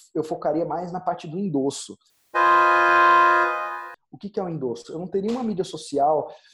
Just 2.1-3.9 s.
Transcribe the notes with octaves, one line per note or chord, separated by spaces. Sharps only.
F4 B4 C5 D#5 G#5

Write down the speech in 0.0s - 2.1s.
eu focaria mais na parte do endosso.